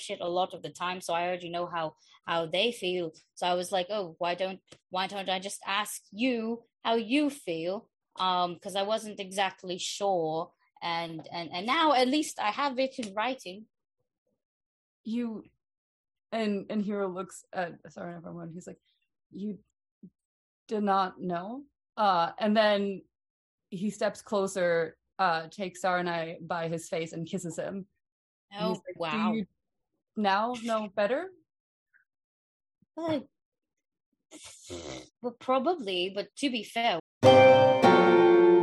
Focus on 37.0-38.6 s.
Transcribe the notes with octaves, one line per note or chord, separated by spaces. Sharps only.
C3 G3 C5 C#5 G5
F3 F#3 F4 A4 G5 A#5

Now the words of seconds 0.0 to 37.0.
shit a lot of the time, so I already know how how they feel. So I was like, oh, why don't why don't I just ask you how you feel? Um, because I wasn't exactly sure. And and and now at least I have it in writing. You and and Hiro looks at sorry everyone. He's like, you did not know. Uh, and then he steps closer, uh, takes Sarnai by his face and kisses him. Oh like, "Do wow. now know better? But, well, probably. But to be fair,